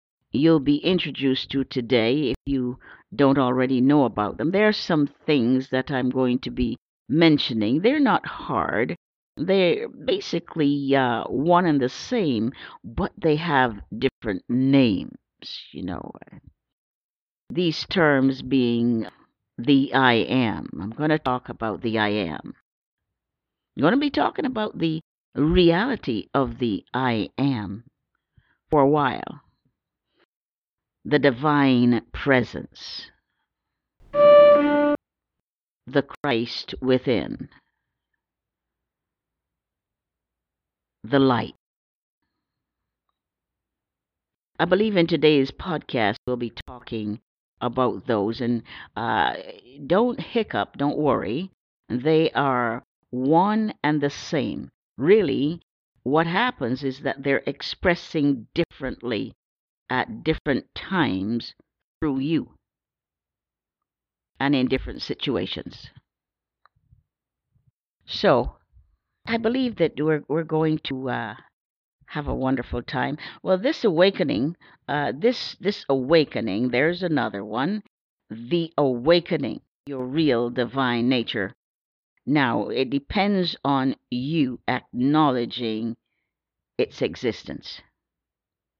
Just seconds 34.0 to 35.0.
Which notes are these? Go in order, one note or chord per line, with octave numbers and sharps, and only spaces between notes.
D5
D4